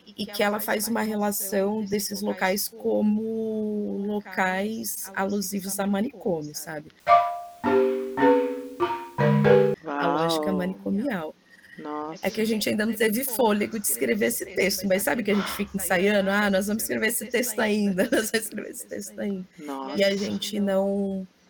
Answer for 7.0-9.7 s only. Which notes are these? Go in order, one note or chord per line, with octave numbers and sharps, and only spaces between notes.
D5 D#5 F5 B5 D6
B3 D4 G4 C5
C4 C#4 G#4 B4
F4 A#5
D3 G#3 A#4 D5
G4 G#4 A#4 B4 D5 G#5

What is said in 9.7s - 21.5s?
Uau. A lógica manicomial. Nossa. É que a gente ainda não teve fôlego de escrever esse texto, mas sabe que a gente fica ensaiando? Ah, nós vamos escrever esse texto ainda, nós vamos escrever esse texto ainda. Nossa. E a gente não,